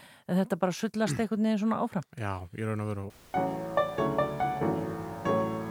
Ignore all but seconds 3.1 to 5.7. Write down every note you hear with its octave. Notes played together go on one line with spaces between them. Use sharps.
A1 A2 F#3 C#4 F#5
D5
D2 C#3 F#3 A3 E4 C#5
D5
F#5
G#1 F#2 E3 A3
A1 A2 F#3 A3 C#5